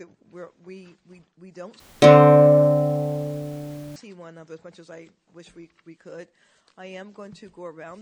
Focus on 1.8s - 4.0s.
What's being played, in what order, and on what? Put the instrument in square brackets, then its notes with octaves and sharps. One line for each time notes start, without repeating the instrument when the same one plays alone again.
[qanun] D3 C4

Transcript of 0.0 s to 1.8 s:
that we're, we, we, we don't